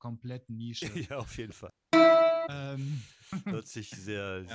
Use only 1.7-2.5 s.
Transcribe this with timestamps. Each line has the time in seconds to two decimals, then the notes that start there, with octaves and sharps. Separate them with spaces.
1.93 E4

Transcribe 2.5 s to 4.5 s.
Ähm, Hört sich sehr, ja.